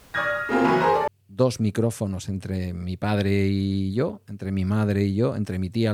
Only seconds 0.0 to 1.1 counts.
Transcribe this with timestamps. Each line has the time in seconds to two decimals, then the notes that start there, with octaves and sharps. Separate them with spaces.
0.14 D5 C#6 D#6 F6 G#6 A#6
0.30 A#6
0.49 C#3 A#3 C4 F4
0.64 D#2 E3 F#3 B4 C#6
0.80 G#4 A#4 C5 A#5
0.94 A4 D5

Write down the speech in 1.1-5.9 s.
dos micrófonos entre mi padre y yo, entre mi madre y yo, entre mi tía